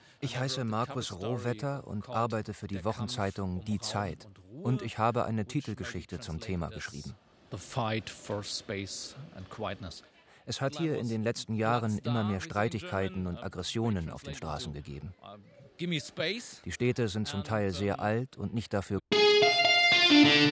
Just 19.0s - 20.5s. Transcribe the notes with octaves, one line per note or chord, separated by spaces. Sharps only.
G#4
F5
F5
F4
D4
D3